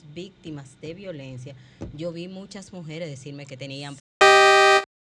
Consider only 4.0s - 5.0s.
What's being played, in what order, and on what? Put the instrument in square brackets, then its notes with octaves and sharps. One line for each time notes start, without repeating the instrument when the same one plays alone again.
[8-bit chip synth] G4 D#5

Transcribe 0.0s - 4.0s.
víctimas de violencia, yo vi muchas mujeres decirme que tenían Sí.